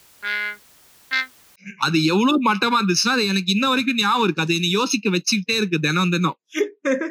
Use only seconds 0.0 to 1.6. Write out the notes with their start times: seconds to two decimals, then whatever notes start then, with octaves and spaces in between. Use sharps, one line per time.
0.23 G#3
1.11 C4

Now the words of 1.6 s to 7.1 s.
அது எவ்வளவு மட்டமா இருந்துச்சுன்னா அது எனக்கு இன்ன வரைக்கும் ஞாபகம் இருக்கு. அது என்னை யோசிக்க வச்சுக்கிட்டே இருக்கு தினம் தினம்.